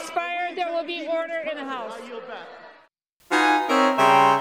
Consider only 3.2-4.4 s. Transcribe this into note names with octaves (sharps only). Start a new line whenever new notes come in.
D#4 F4 F#4 B4 G#5
C4 D#4 A#4 C#5 E5
C#3 G3 E5 G5 A#5 C6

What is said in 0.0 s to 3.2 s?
expired. There will be order in the House. I yield back.